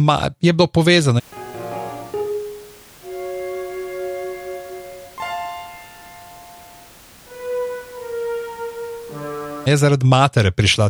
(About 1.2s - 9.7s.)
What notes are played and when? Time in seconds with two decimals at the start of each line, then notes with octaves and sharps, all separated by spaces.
1.32 B2 G#4
1.54 A#2 F3
1.70 F#3 A#3 C#4 G#4
1.89 D4
2.14 G#4
3.03 F#4 C#5 F5
5.18 F5 A5 C6
7.30 B4
7.98 A#4
9.11 D3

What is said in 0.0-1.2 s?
ma, je bilo povezano,